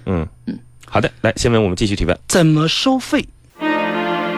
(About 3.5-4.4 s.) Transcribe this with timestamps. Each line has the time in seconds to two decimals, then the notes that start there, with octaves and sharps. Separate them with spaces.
3.61 F3 A3 D4 D#4
3.91 F4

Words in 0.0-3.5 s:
嗯嗯，好的，来，下面我们继续提问。怎么收费？